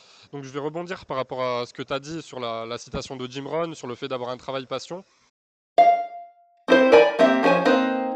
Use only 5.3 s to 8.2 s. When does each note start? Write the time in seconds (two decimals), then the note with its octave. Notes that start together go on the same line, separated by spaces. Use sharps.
5.78 F5
6.68 C4 E4 C5
6.92 A#4 D5 G#5 B5
7.19 A#3 C4 G4 E5
7.43 F3 C#4 G#4 C5 G#5
7.65 A#3 C4 D#4 B4 C5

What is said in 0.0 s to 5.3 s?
Donc je vais rebondir par rapport à ce que tu as dit sur la, citation de Jim Rohn, sur le fait d'avoir un travail passion.